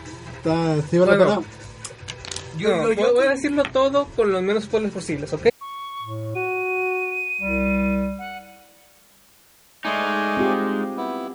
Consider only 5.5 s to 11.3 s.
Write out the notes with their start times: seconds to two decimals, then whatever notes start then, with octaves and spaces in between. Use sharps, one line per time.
5.61 C#6
6.02 A2
6.35 F#4 D#7
7.41 C2 G3
8.19 F#5
9.85 G#3 A3 D#4 D5 G#5
10.37 C4 F4 G4
10.97 B3 E4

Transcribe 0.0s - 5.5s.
Está, sí, Bueno. yo, no, yo, yo, voy a decirlo todo con los menos spoilers posibles, ¿ok?